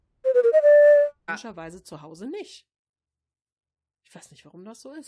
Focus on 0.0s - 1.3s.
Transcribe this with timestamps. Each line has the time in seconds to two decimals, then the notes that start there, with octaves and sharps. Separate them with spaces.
0.25 C5
0.34 B4
0.44 A#4
0.53 D#5
0.62 D5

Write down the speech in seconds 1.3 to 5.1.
komischerweise zu Hause nicht. Ich weiß nicht, warum das so ist.